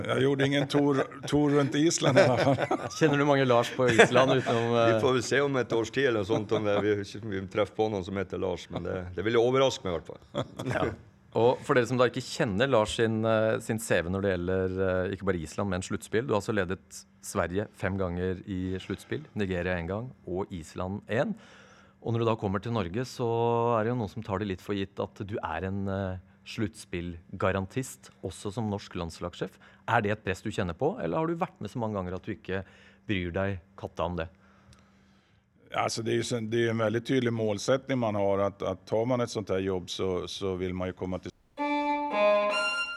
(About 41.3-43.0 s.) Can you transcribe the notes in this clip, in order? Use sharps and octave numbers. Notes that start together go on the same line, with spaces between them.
D4
G#3
F6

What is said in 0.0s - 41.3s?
Ja, jeg gjorde ingen tor, tor rundt Island i hvert fall. Kjenner du mange Lars på Island utenom uh... Vi får vel se om et års tid eller sånt om det, vi, vi treffer på noen som heter Lars, men det, det vil overraske meg i hvert fall. Ja. Og for dere som da ikke kjenner Lars sin, eh, sin CV når det gjelder eh, ikke bare Island, men sluttspill. Du har altså ledet Sverige fem ganger i sluttspill, Nigeria én gang og Island én. Og når du da kommer til Norge, så er det jo noen som tar det litt for gitt at du er en uh, sluttspillgarantist, også som norsk landslagssjef. Er det et press du kjenner på, eller har du vært med så mange ganger at du ikke bryr deg katta om det? Alltså det, är ju, det är en väldigt tydlig målsättning man har. Att, att tar man ett sånt här jobb så, så vill man ju komma till